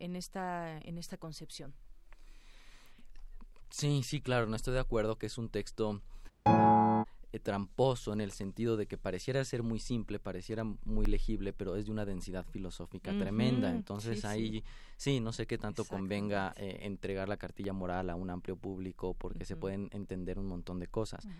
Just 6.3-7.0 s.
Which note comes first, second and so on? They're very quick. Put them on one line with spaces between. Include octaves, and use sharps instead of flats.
A2 G#5 F#3